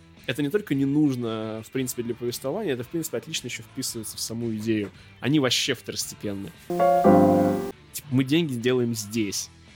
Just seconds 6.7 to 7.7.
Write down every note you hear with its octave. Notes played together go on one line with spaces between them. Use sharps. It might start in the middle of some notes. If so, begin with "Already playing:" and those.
Already playing: F3
C#5 F5
G1 G2 F3 C4 G4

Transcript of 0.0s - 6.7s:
Это не только не нужно, в принципе, для повествования, это, в принципе, отлично еще вписывается в саму идею. Они вообще второстепенны.